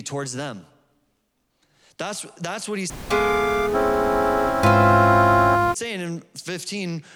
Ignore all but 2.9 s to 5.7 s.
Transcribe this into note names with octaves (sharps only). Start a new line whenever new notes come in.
G#3 A3 B3 F5 D6
C4 C#4 E4
G#2 F4 B4 C5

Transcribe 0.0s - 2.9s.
towards them. That's, that's what he's